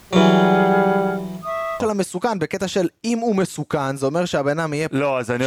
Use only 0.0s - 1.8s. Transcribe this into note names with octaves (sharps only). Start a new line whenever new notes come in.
E3 F#3 G3 G#4 F#5 F6
E5 C#6 D#6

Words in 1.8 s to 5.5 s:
של המסוכן, בקטע של אם הוא מסוכן, זה אומר שהבן אדם יהיה לא, אז אני